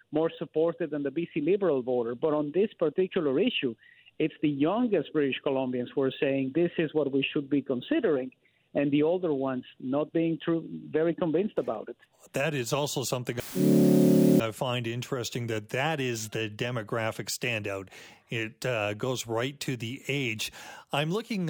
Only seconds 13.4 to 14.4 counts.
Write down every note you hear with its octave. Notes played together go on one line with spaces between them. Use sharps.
D3 F#3 A3 C4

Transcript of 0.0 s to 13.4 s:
more supported than the BC Liberal voter. But on this particular issue, it's the youngest British Columbians who are saying this is what we should be considering. And the older ones not being true, very convinced about it. That is also something